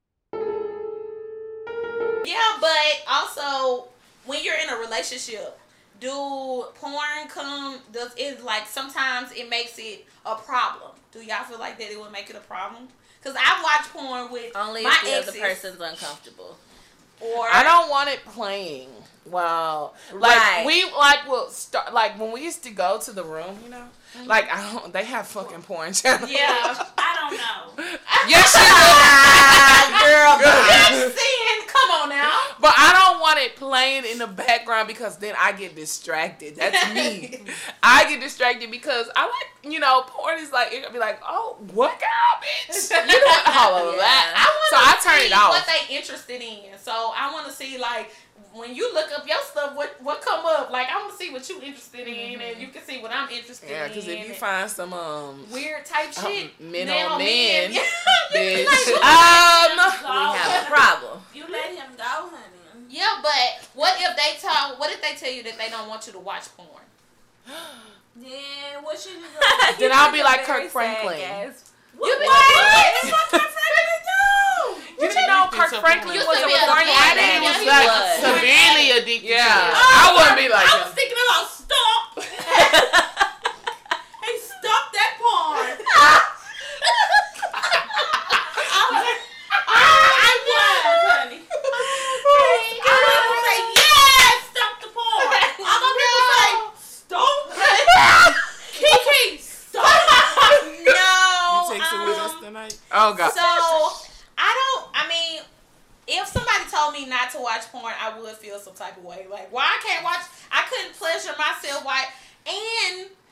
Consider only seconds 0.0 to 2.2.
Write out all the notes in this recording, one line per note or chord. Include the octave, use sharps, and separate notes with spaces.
A4
G#4
A4
A#4
A#4
A4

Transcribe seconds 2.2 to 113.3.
Yeah, but also when you're in a relationship, do porn come? Does it like sometimes it makes it a problem? Do y'all feel like that it would make it a problem? Because I've watched porn with Only my if the exes, other person's uncomfortable. Or I don't want it playing. Wow. Like Right. we like will start like when we used to go to the room, you know. Mm-hmm. Like I don't they have fucking porn channels. Yeah, I don't know. yes she do. girl. Seeing. Come on now. But I don't want it playing in the background because then I get distracted. That's me. I get distracted because I like, you know, porn is like, it could be like, oh, what girl, bitch? You know, all of Yeah. that. I want so I turn see it off. what they interested in. So I want to see like when you look up your stuff, what what come up? Like I want to see what you interested in, and you can see what I'm interested yeah, in. Yeah, because if you find some, um, weird type um, shit, men man on men, you bitch. like, um, We have a problem. You let him go, honey. Yeah, but what if they tell? What if they tell you that they don't want you to watch porn? Then what should you do? then I'll be like Kirk Franklin. What? You be what? like, What? What Kirk Franklin do? You didn't know Kirk Franklin was a be a recording porn addict? addict. He was Yeah, like was. severely addicted. Yeah, Oh, I wouldn't be like I was thinking about stop. hey, stop that porn. I was, I was, honey. I'm going to say, yes, stop the porn. I'm going to say, stop. Kiki, stop. No. You take some with us tonight? Oh god. So I don't. I mean, if somebody told me not to watch porn, I would feel some type of way. Like, why I can't watch? I couldn't pleasure myself. Why? And